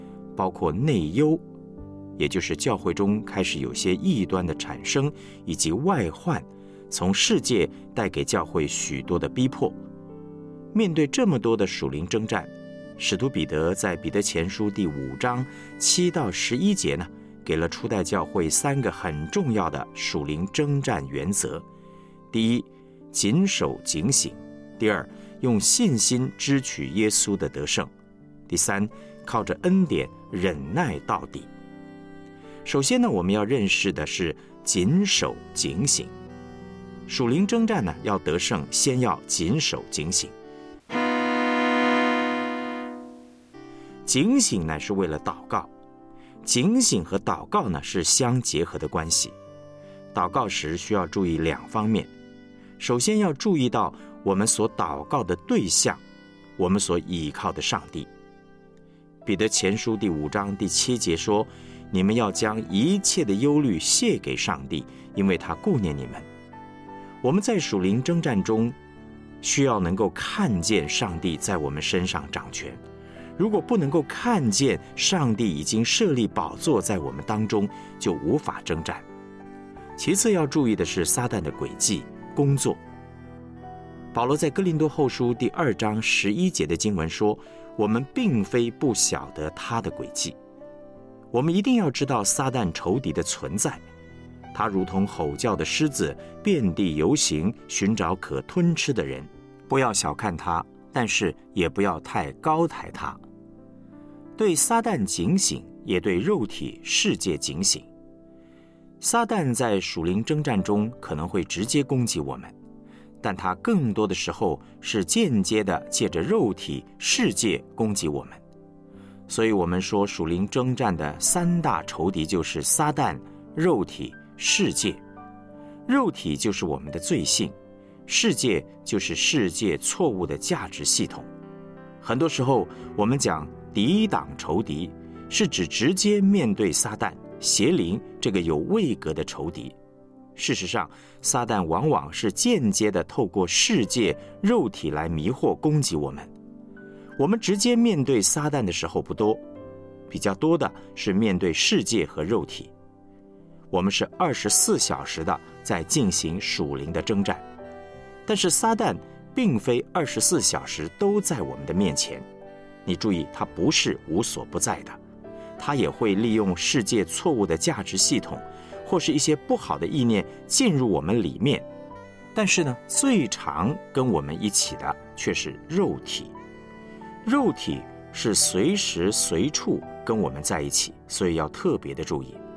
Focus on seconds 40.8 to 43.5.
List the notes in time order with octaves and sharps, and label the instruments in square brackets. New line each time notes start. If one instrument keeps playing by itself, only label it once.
[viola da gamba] B3 D#4 F4